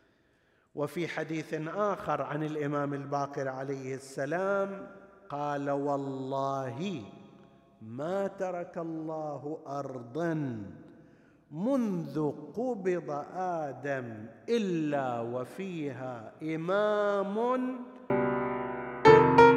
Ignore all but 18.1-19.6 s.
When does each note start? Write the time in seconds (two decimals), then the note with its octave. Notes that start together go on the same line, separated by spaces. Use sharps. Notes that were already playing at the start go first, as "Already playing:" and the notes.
Already playing: C#2 B2 G3
19.05 F2 C3 D#3 A4
19.38 A#4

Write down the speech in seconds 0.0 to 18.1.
وفي حديث آخر عن الإمام الباقر عليه السلام قال والله ما ترك الله أرضا منذ قبض آدم إلا وفيها إمام